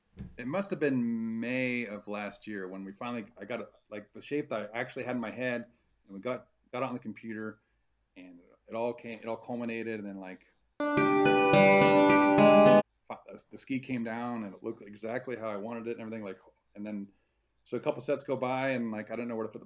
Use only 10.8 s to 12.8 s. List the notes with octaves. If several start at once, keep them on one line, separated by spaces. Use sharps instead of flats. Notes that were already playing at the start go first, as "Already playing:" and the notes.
Already playing: D4
G4
B4
G3
D4
G4
G#3
B3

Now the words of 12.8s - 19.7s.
Uh, the ski came down and it looked exactly how I wanted it and everything like, and then so a couple sets go by and like I don't know where to put the